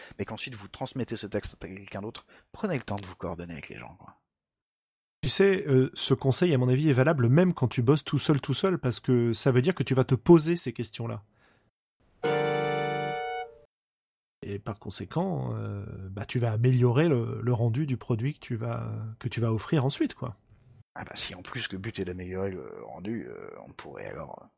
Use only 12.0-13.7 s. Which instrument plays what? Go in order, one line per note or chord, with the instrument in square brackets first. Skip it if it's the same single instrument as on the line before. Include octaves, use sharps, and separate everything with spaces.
[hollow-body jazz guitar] D3 F3 G3 [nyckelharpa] A4 D5 [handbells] A#4 [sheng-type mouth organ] F#5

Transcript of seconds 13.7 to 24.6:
Et par conséquent, euh, bah, tu vas améliorer le, rendu du produit que tu vas que tu vas offrir ensuite, quoi. Ah bah si en plus le but est d'améliorer le rendu, euh, on pourrait alors